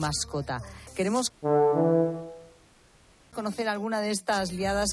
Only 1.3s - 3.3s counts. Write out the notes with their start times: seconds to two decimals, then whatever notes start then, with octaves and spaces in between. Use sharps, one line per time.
1.44 D3
1.75 E3